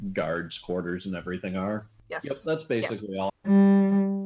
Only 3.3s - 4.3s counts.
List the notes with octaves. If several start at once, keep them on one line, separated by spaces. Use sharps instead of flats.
G3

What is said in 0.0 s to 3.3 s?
guards' quarters and everything are. yes. Yep, that's basically all